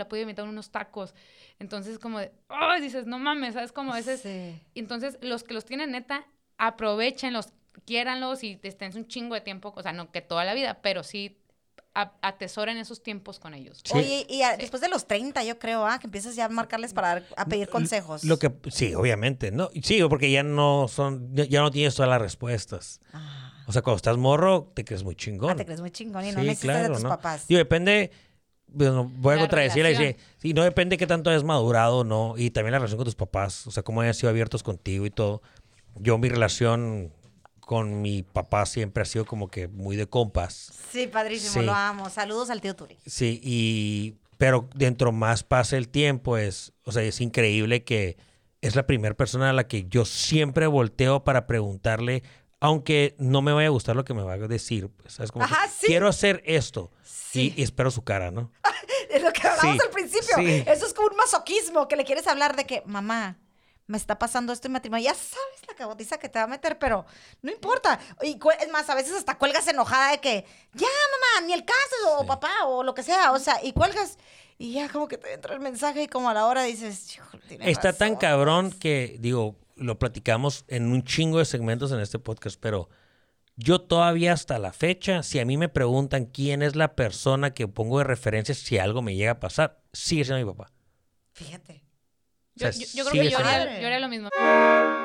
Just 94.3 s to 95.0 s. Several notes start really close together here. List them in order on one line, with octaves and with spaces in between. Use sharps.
C#5 G4 A#3 D#4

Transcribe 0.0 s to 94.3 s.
la pude haber invitado a unos tacos. Entonces, como de, ¡ay! dices, no mames, ¿sabes cómo? Ese es- Sí. y entonces, los que los tienen neta, aprovechenlos, quiéranlos y estén un chingo de tiempo, o sea, no que toda la vida, pero sí a- atesoren esos tiempos con ellos. Sí. Oye, y a- después de los 30, yo creo, ah, que empiezas ya a marcarles para dar- a pedir consejos. Lo que, sí, obviamente. No, sí, porque ya no son, ya, no tienes todas las respuestas. Ah, O sea, cuando estás morro, te crees muy chingón. ah, te crees muy chingón y no Sí, necesitas de tus ¿no? papás. Digo, depende. bueno, voy a La contradecir y decir, sí, no depende qué tanto hayas madurado o no. Y también la relación con tus papás. O sea, cómo hayan sido abiertos contigo y todo. Yo, mi relación con mi papá siempre ha sido como que muy de compas. Sí, padrísimo, Sí. lo amo. Saludos al tío Turi. Sí, y. Pero dentro más pasa el tiempo, es. O sea, es increíble que es la primera persona a la que yo siempre volteo para preguntarle, aunque no me vaya a gustar lo que me va a decir. Pues, ¿sabes? Como que, Ajá, sí. quiero hacer esto. Sí. Y, y espero su cara, ¿no? Es lo que hablamos al principio. sí. Eso es como un masoquismo, que le quieres hablar de que, mamá, me está pasando esto en matrimonio. Ya sabes la cabotiza que te va a meter, pero no importa. Y es más, a veces hasta cuelgas enojada de que, ya, mamá, ni el caso, o papá, o lo que sea. O sea, y cuelgas y ya como que te entra el mensaje y como a la hora dices, "Híjole, tiene Está tan razón". cabrón que, digo, lo platicamos en un chingo de segmentos en este podcast, pero yo todavía hasta la fecha, si a mí me preguntan quién es la persona que pongo de referencia si algo me llega a pasar, sigue siendo mi papá. Fíjate. Yo, O sea, yo- yo creo que yo haría, yo haría lo mismo.